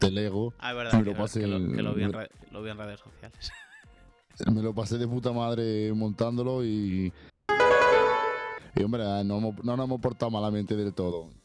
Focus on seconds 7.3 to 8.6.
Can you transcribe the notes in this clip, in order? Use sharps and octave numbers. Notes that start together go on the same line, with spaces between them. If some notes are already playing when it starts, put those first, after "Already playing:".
G#4
B4
C#5
B4
A4